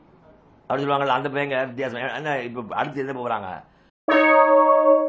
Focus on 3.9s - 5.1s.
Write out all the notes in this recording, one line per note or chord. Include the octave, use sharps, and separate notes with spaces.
D#4 C#5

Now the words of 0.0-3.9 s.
ஆ? அப்படி சொல்லுவாங்கல்ல அந்த பையங்க வித்தியாசம் என்ன இப்போ அடுத்து எந்த போகிறாங்க